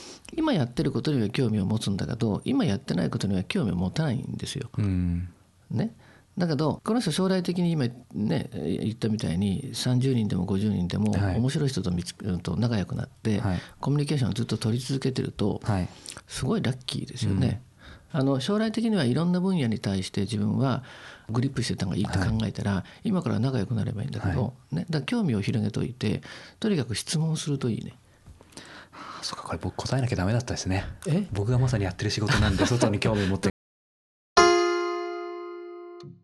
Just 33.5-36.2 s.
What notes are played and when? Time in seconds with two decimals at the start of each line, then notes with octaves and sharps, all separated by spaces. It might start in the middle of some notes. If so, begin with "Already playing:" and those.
34.37 F4 G#4